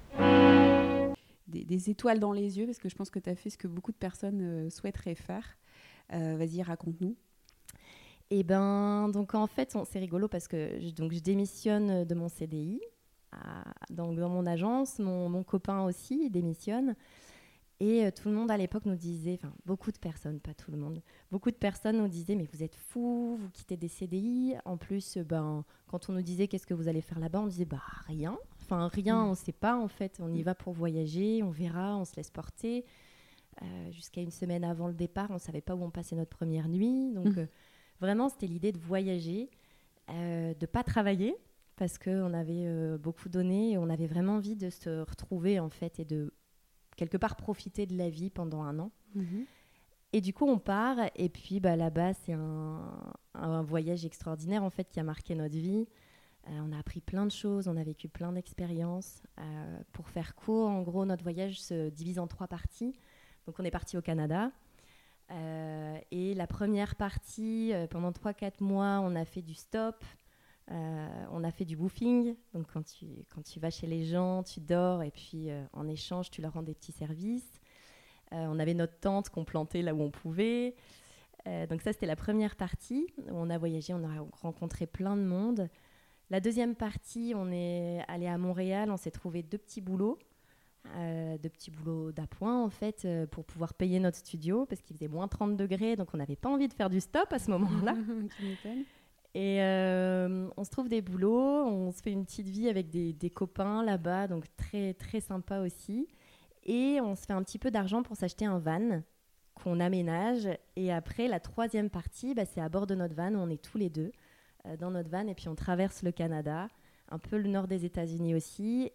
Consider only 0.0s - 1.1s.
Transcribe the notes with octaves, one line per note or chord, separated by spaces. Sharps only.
G2 E3 B3 C#4